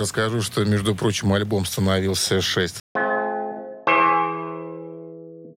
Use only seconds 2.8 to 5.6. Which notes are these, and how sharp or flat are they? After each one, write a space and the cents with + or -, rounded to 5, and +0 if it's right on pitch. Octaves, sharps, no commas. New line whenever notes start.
G#3 +45 C4 +20 F4 +0
E3 +0 G#4 +0 C5 +40